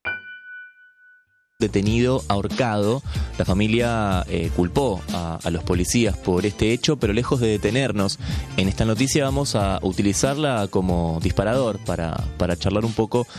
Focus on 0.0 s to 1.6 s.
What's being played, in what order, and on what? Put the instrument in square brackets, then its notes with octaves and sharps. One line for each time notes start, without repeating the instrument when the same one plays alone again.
[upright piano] F#6 D7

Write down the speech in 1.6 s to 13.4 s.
detenido ahorcado. La familia eh, culpó a, los policías por este hecho, pero lejos de detenernos en esta noticia vamos a utilizarla como disparador para, para charlar un poco